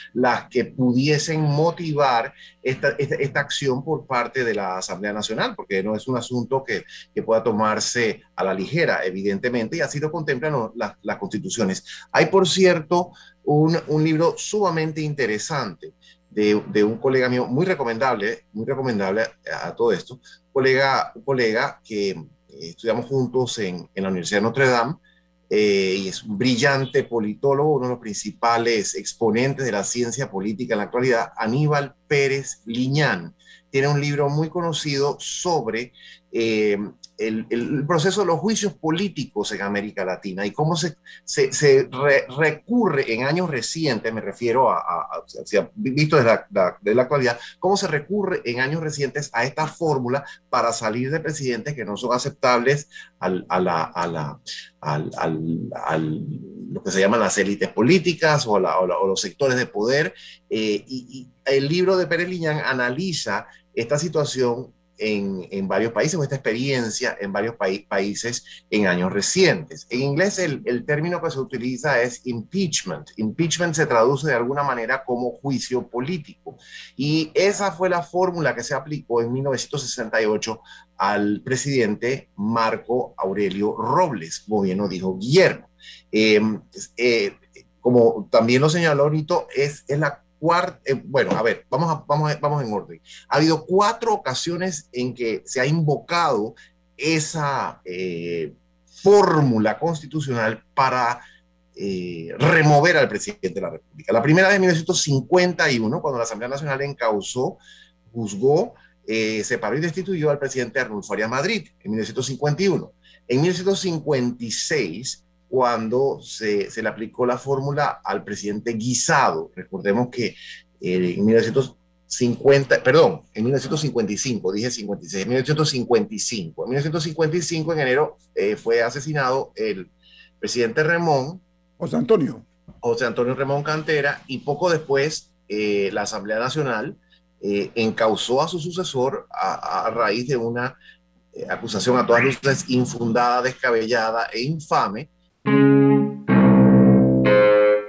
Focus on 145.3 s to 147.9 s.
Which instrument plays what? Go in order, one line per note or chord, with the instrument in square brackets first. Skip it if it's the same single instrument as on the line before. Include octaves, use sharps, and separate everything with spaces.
[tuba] C#3 [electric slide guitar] G#3
[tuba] C2 [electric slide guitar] B2 G3
[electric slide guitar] G#4 C5